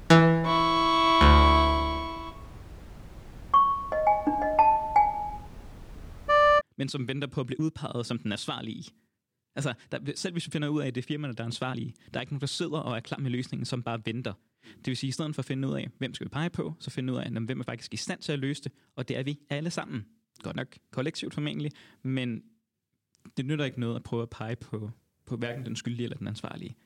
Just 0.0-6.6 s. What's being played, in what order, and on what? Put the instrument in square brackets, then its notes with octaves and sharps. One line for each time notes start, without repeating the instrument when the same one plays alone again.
[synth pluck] E3
[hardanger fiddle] E4 C#6
[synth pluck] D2
[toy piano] C#6
D#5
G#5
D4
D#5
A5
G#5
[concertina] D5